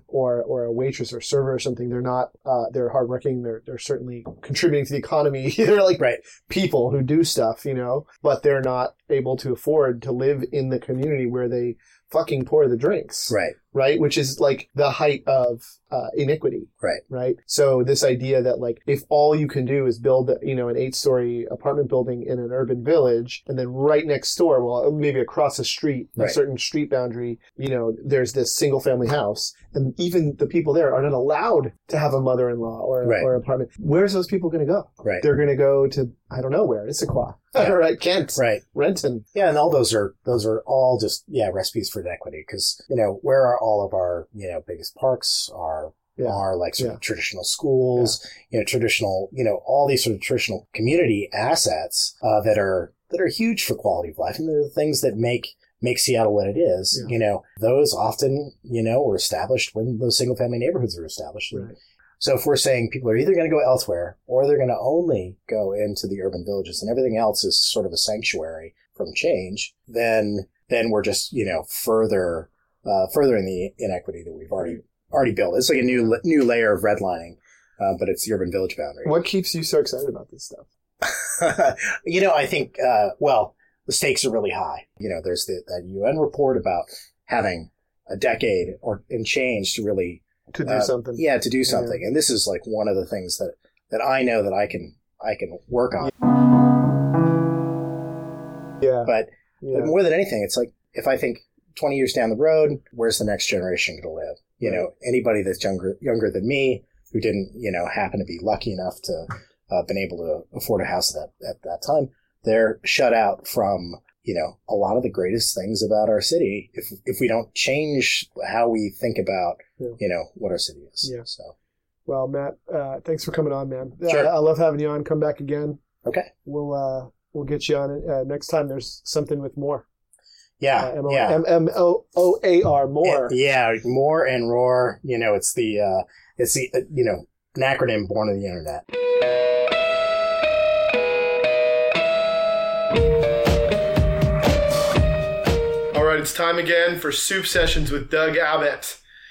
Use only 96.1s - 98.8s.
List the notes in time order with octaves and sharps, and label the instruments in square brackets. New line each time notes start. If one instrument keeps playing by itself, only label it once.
[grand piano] C#2 [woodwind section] B3
[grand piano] C#2
C#2
E3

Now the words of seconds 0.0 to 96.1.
or or a waitress or server or something. They're not uh, they're hardworking. They're they're certainly contributing to the economy. they're like Right. people who do stuff, you know, but they're not able to afford to live in the community where they fucking pour the drinks. Right. Right. Which is like the height of uh, iniquity. Right. Right. So this idea that like if all you can do is build, you know, an eight story apartment building in an urban village and then right next door, well, maybe across the street, a certain street boundary, you know, there's this single family house and even the people there are not allowed to have a mother-in-law or, Right. or apartment. Where's those people going to go? Right. They're going to go to, I don't know where, Issaquah. Yeah. right. Kent. Right. Renton. Yeah, and all those are those are all just yeah recipes for inequity because you know where are all of our you know biggest parks are Yeah. are like sort Yeah. of traditional schools you know traditional you know all these sort of traditional community assets uh, that are that are huge for quality of life and they're the things that make make Seattle what it is Yeah. you know those often you know were established when those single family neighborhoods were established Right. So if we're saying people are either going to go elsewhere or they're going to only go into the urban villages and everything else is sort of a sanctuary from change, then then we're just you know further uh, furthering the inequity that we've already already built. It's like a new new layer of redlining, uh, but it's the urban village boundary. What keeps you so excited about this stuff? you know, I think uh, well the stakes are really high. You know, there's the, that UN report about having a decade or and change to really To do uh, something. Yeah, to do something. And this is like one of the things that that I know that I can I can work on.